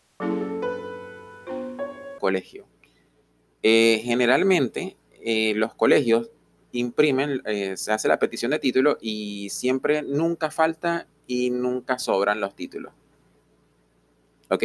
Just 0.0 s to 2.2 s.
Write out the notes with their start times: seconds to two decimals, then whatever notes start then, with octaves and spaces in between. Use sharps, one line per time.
0.20 F#3 A#3 C#4 E4 G#4 A4
0.41 A4
0.62 B4
1.47 B3 D4 F4 C5
1.79 C#5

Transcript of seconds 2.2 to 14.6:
colegio. Eh, generalmente eh, los colegios imprimen, eh, se hace la petición de título y siempre nunca falta y nunca sobran los títulos. Ok,